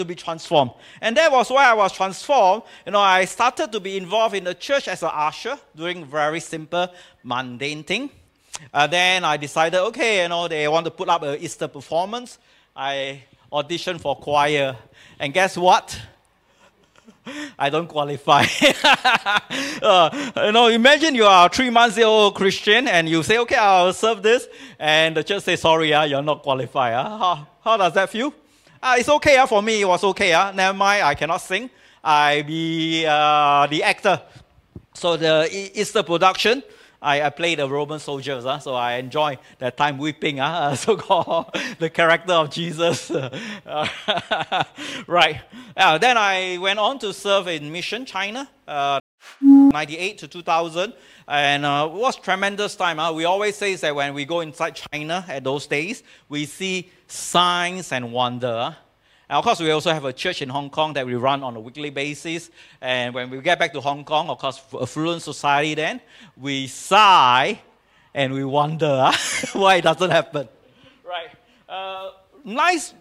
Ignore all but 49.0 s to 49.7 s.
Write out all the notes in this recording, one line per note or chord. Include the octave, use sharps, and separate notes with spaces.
C#4